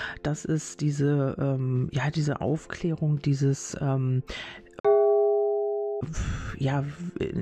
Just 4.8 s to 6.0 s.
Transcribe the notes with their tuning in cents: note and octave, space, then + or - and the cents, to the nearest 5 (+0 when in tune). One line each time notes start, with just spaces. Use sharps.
G#4 -20 E5 +0 G5 +0